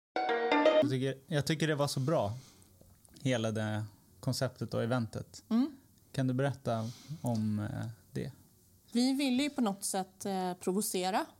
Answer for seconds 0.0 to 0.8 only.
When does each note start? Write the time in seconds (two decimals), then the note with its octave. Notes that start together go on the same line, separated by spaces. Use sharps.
0.16 F#5
0.29 A#3
0.52 D4
0.65 D#5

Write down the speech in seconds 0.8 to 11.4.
jag, tycker, jag tycker det var så bra, hela det konceptet och eventet. Mm. Kan du berätta om eh, det? Vi ville ju på något sätt eh, provocera.